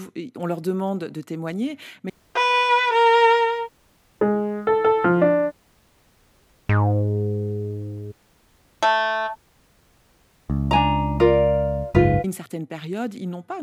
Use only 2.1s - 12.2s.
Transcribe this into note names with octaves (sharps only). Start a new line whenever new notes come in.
B4
A#4
G#3
A4
A4
F3
D4
G#2
A3
C#2
D4 G#5 A#5
F4 A#4 D5
F#1 C#2 G#2 F4 B4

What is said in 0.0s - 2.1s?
on leur demande de témoigner, mais